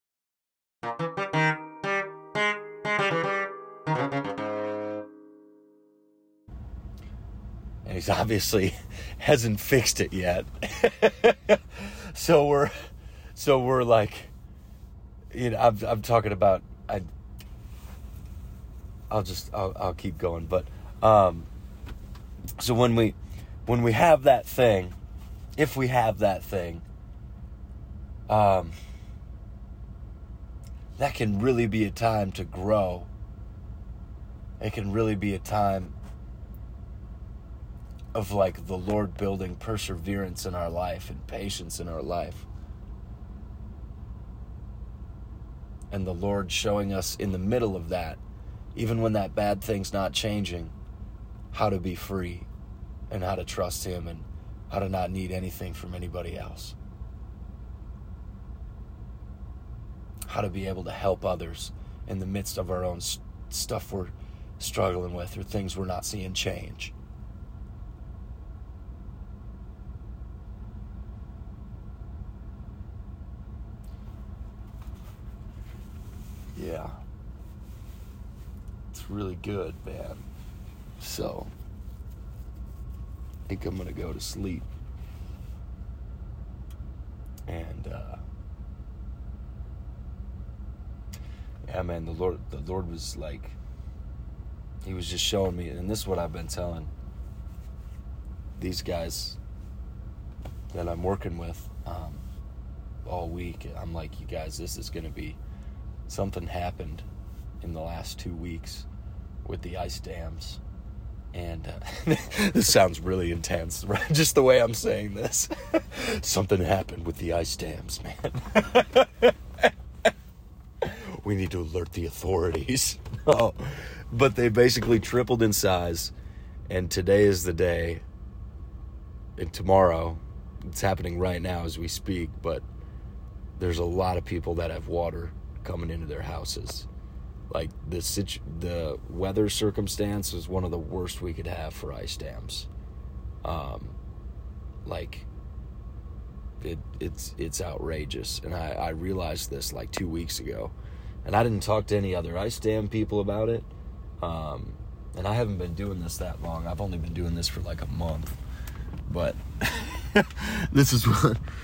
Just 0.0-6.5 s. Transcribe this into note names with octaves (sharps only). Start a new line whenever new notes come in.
A#2
E3
G3
D#3
G3
G#3
G#3
G3
E3
G3
D#3
B2
C#3
C#3
G2
G#2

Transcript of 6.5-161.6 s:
and he's obviously hasn't fixed it yet. so we're so we're like you know I'm I'm talking about I I'll just I'll, I'll keep going but um so when we when we have that thing if we have that thing um that can really be a time to grow it can really be a time of like the Lord building perseverance in our life and patience in our life. And the Lord showing us in the middle of that, even when that bad thing's not changing, how to be free and how to trust Him and how to not need anything from anybody else. How to be able to help others in the midst of our own stuff we're struggling with or things we're not seeing change. Yeah. It's really good, man. So, I think I'm to go to sleep. And, uh, yeah, man, the Lord, the Lord was like, He was just showing me, and this is what I've been telling these guys that I'm working with um, all week. I'm like, you guys, this is to be something happened in the last two weeks with the ice dams. And uh, this sounds really intense, right? Just the way I'm saying this. something happened with the ice dams, man. we need to alert the authorities. oh, but they basically tripled in size, and today is the day. And tomorrow, it's happening right now as we speak, but there's a lot of people that have water coming into their houses. Like the situ- the weather circumstance is one of the worst we could have for ice dams. Um, like it it's it's outrageous, and I I realized this like two weeks ago, and I didn't talk to any other ice dam people about it. Um, and I haven't been doing this that long. I've only been doing this for like a month, but this is what